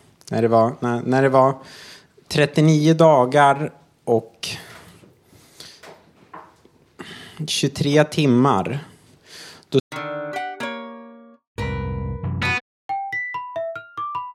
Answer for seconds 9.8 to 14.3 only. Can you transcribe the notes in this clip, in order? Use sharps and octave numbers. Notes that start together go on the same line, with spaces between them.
D3 D#3
G4 F#5
A#3 C#5
C2 F2 G#2 A#4 B4
F#2 C3 E3
A2 B3 F#4
G5
B6
B5
E5
F6
D6
B5